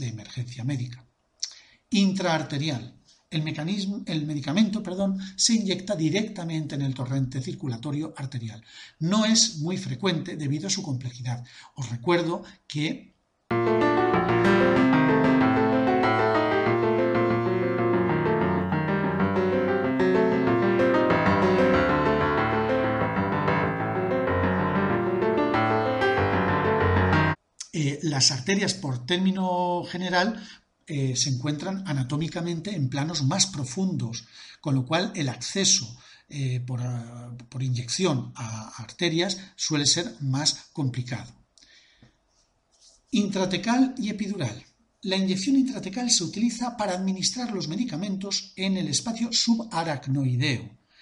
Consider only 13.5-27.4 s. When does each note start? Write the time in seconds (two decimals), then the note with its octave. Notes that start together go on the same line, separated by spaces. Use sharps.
13.51 A#2
13.67 A3
13.81 D4
13.97 F#4
14.14 A#1
14.29 A#2
14.44 G3
14.60 C4
14.76 C3
14.93 D#3
15.09 A3
15.24 C3
15.41 A2
15.56 A3
15.72 C4
15.87 F#4
16.03 A2
16.19 A3
16.35 D#4
16.51 G4
16.66 A#2
16.83 A3
16.98 C4
17.15 A#2
17.30 A#2
17.46 F#3
17.62 C4
17.78 A#2
17.93 F#2
18.09 D#3
18.25 A3
18.41 F#2
18.57 F#2
18.72 D#3
18.88 G3
19.04 F#2
19.20 G2
19.36 F#3
19.52 C4
19.68 G4
19.84 C3
19.99 F#3
20.15 A3
20.32 C3
20.47 A#2
20.62 G3
20.79 C4
20.94 D#4
21.10 A1
21.26 G2
21.42 F#3
21.58 C4
21.73 D2
21.89 D3
22.06 A3
22.20 D2
22.38 A2
22.52 A3
22.69 C4
22.84 A2
23.01 A1
23.16 G2
23.32 D3
23.48 A1
23.63 A1
23.80 A2
23.95 F#3
24.11 C4
24.27 F#1
24.43 F#2
24.59 D3
24.75 G3
24.90 A#2
25.06 F#3
25.22 A3
25.37 D4
25.54 A2
25.70 A3
25.86 C4
26.01 G4
26.17 G1
26.33 F#2
26.48 D3
26.64 A3
26.80 F#1
26.96 F#2
27.13 D#3